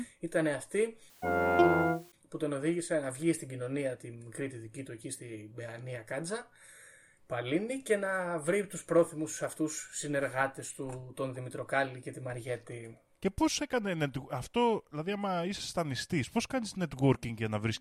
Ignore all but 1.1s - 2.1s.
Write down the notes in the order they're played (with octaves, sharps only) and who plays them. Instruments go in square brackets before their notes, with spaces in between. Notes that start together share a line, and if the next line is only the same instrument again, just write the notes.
[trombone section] F2 [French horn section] G3 C4 C#4 [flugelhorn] F5
[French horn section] E3 [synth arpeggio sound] F4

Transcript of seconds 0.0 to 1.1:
ήταν αυτή